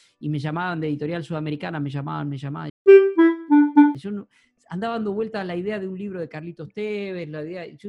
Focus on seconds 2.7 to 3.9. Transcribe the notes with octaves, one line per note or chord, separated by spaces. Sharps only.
G4
E4
D4
D4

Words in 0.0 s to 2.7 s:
y me llamaban de Editorial Sudamericana, me llamaban, me llamaban.